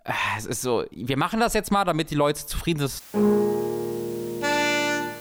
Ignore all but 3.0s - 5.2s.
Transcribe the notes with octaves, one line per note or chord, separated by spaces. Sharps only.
D#2 A#2 G#3
D4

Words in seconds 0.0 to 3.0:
es ist so, wir machen das jetzt mal, damit die Leute zufrieden sind, dass wir